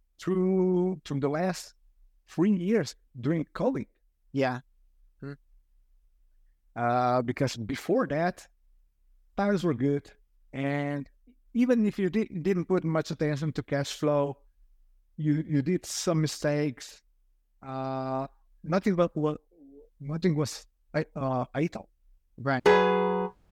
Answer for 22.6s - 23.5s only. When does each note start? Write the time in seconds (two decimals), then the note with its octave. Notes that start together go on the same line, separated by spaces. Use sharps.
22.66 F#3 G#4 B4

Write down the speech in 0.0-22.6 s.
through through the last three years during COVID. Yeah. Uh, because before that, times were good, and even if you di- didn't put much attention to cash flow, you you did some mistakes. Uh, nothing but what nothing was uh, idle. Right.